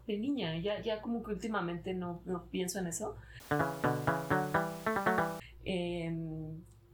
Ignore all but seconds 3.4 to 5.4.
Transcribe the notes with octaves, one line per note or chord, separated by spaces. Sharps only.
D3
C#3 E3
B2 D3
C#3 E3
D3 F#3
E3 G3
A3
G3
F#3 A3
E3 G3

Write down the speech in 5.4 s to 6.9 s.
em,